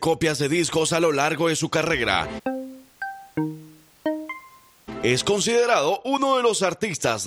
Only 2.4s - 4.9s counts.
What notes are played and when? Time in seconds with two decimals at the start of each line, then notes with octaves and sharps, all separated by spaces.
2.46 C4
3.02 G5
3.37 D#3
4.06 D#4
4.29 C6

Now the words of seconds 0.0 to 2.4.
copias de discos a lo largo de su carrera.